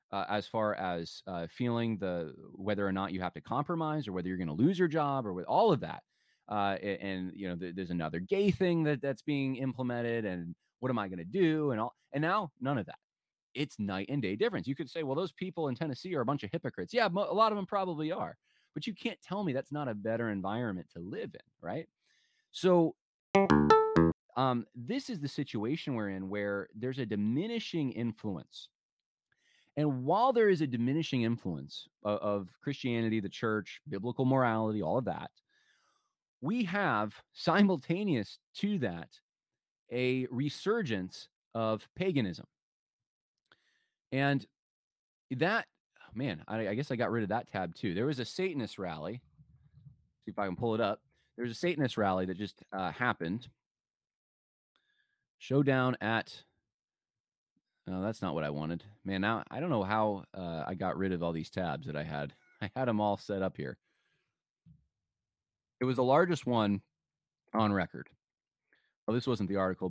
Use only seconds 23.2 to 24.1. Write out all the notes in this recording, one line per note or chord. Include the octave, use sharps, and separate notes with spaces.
G3
D2
A4
E2